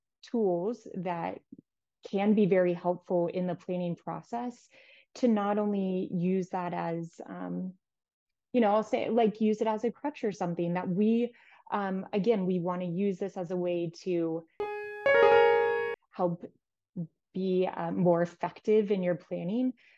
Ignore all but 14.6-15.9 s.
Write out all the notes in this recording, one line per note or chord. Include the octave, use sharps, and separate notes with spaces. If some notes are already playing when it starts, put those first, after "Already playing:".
Already playing: G#4
C#5
A#4
G#4
A#4